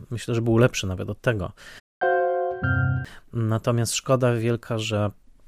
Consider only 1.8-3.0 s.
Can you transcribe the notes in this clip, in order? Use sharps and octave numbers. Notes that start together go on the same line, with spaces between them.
F#4 C5 F5 F#5 G6
E2 G2 C3 F6 G6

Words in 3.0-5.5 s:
Natomiast szkoda wielka, że,